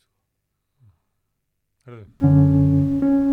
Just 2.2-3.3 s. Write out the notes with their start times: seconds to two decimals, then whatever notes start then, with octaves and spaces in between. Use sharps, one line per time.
2.21 F#2 D3 C#4
3.02 C#4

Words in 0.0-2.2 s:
Sko. Herðu,